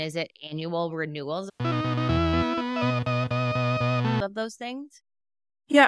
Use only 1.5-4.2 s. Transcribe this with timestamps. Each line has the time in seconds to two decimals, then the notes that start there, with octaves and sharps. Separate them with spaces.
1.60 B2 E4
1.72 D#4
1.84 B2
1.97 D#4
2.09 E2 E4
2.33 B3
2.57 B3
2.76 E5
2.81 B2 D#5
3.06 B2 D#5
3.31 B2 D#5
3.55 B2
3.81 B2
4.05 A3